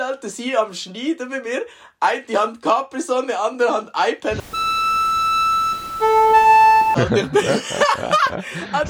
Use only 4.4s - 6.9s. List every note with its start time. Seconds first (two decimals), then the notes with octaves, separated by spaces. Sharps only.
4.54 E6
6.01 A4
6.33 A5